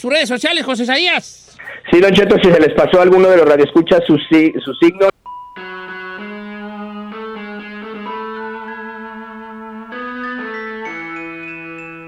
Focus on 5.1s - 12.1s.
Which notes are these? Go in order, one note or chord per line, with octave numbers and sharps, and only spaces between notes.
B5
F#3
F#3
G#3
A3
G#3
G#3
A3
G#3
A3 B5
F#6
G#6
B3 G#6
A6
A3
B6
E3 C#7
D#7
D#7
E7
E7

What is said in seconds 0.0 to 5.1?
Sus redes sociales, José Isaías. Sí, Don Cheto, si se les pasó a alguno de los radioescuchas su, su signo,